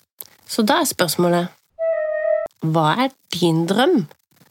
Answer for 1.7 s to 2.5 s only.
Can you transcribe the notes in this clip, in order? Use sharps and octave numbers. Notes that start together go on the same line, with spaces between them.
E5
D#5
D#5
E5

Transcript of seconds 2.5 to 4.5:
hva er din drøm?